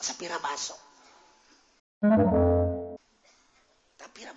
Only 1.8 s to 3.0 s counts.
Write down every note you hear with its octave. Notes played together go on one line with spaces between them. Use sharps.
G#3
A3
G2
F#3
F2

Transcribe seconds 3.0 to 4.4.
Tapira